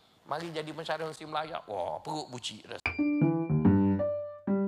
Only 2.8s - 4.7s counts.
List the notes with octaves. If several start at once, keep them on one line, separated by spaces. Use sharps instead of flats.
D7
D4
E3
D#2
G2
D5
G3